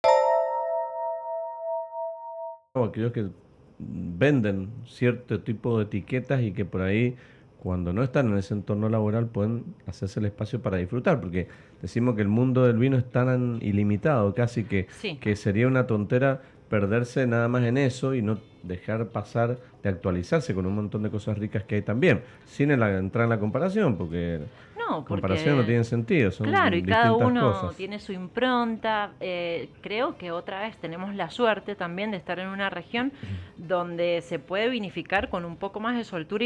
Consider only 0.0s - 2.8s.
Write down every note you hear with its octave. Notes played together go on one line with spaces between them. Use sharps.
C5 D5 E5 A5 A#5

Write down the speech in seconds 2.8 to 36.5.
o aquellos que venden cierto tipo de etiquetas y que por ahí cuando no están en ese entorno laboral pueden hacerse el espacio para disfrutar, porque decimos que el mundo del vino es tan ilimitado casi que, que sería una tontera perderse nada más en eso y no dejar pasar de actualizarse con un montón de cosas ricas que hay también, sin entrar en la comparación, porque no, comparación no tiene sentido. claro, y cada uno tiene su impronta. Eh, creo que otra vez tenemos la suerte también de estar en una región donde se puede vinificar con un poco más de soltura